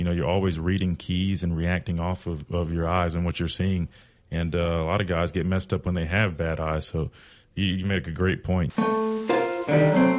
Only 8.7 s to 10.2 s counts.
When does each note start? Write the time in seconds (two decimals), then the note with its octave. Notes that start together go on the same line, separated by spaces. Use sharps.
8.78 A3
9.29 F4 A#4 C5 F5
9.69 D3 D#3 G3
9.92 F#3 A3 C4